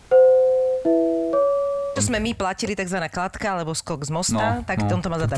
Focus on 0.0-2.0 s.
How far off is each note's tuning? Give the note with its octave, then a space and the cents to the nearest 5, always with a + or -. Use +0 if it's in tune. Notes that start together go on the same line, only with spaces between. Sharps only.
C5 -25 F#5 +0
E4 +5 B4 -10 E5 +0
C#5 +20 D6 -25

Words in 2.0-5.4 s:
čo sme my platili, tzv. kladka alebo skok z mosta, tak no, tomto má zadarmo.